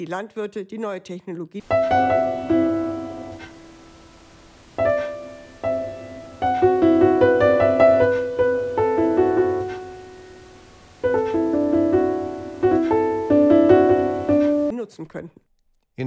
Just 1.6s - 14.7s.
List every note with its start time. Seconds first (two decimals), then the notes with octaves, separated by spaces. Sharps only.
1.71 E5
1.91 F#5
2.10 E5
2.50 E4
4.78 E5
4.85 D5
5.64 E5
6.42 F#5
6.62 F#4
6.82 E4
7.01 F#4
7.21 B4
7.40 D5
7.60 E5
7.80 E5
8.00 B4
8.39 B4
8.77 A4
8.98 E4
9.17 F#4
9.37 F#4
11.04 B4
11.14 A4
11.34 E4
11.53 D4
11.73 E4
11.93 F#4
12.63 F#4
12.71 E4
12.91 A4
13.30 D4
13.50 E4
13.69 F#4
13.89 F#4
14.29 D4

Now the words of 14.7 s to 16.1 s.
nutzen könnten. In